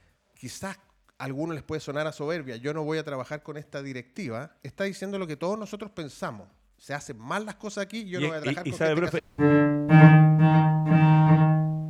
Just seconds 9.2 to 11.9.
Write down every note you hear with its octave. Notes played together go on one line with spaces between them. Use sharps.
D3
D#3
D#3
D#3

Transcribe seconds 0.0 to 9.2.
quizás a algunos les puede sonar a soberbia, yo no voy a trabajar con esta directiva, está diciendo lo que todos nosotros pensamos se hacen mal las cosas aquí, yo no voy a trabajar y, con sabe, profe,